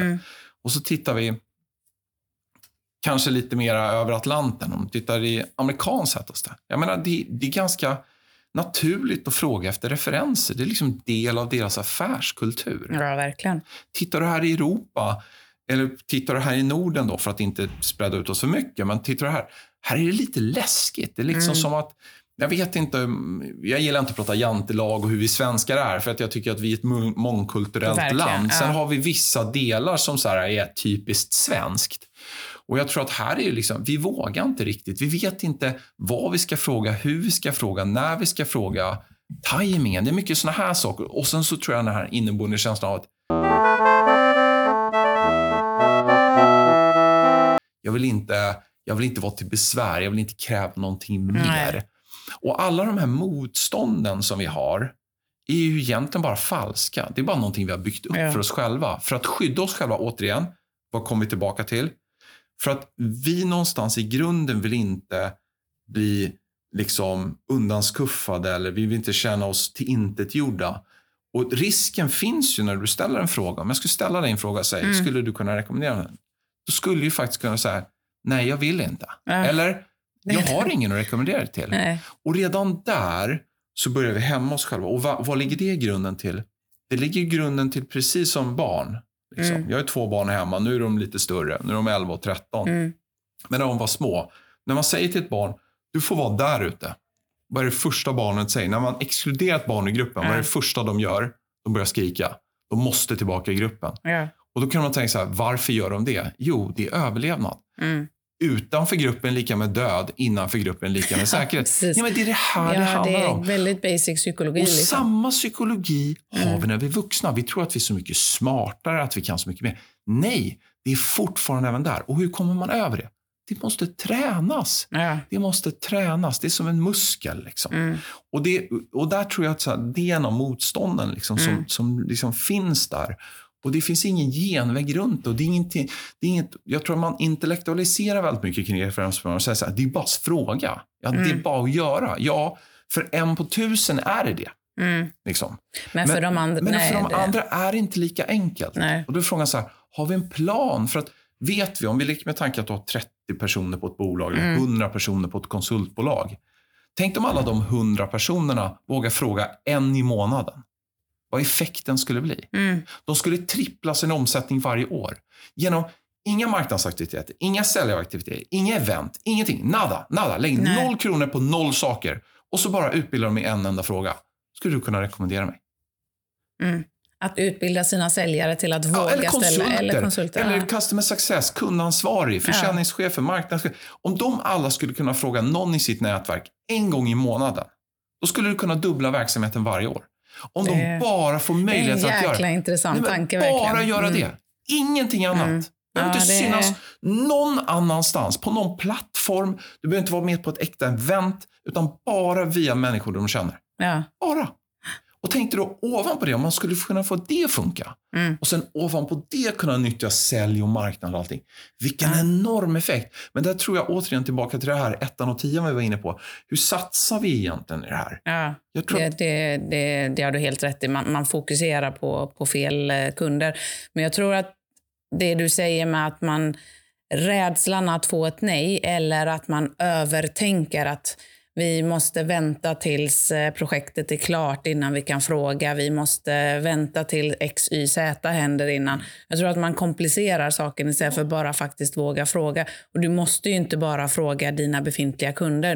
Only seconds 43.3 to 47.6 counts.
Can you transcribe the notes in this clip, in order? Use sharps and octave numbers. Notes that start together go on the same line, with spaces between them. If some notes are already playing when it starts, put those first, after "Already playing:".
Already playing: E2
G4
A3
B4
A3
C5
C4 D5
C4
A3
A3 E5
D5
E5
E2
A3
B2 E5
C4 D5
B2 E5
E3
E3
C4